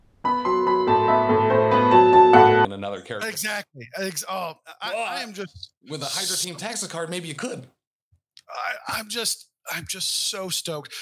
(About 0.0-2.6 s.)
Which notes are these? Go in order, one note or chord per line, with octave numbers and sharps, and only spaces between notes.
B3 B5
F#3 C6
F#3 B5
A2 A5
B3 E5
A2
A2 C5
B3 B4
F#3 A5
F#3 A5
A2 F#5